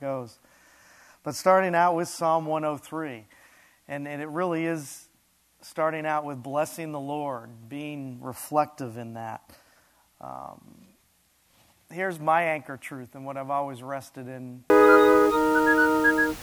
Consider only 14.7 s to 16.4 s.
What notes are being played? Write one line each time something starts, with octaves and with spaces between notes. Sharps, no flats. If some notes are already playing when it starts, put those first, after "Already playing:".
Already playing: D#4 G#4 B4
D#6
F6
D#6
D#4 A#4 D#6
F#6
G#6
F#6
G#6
G#6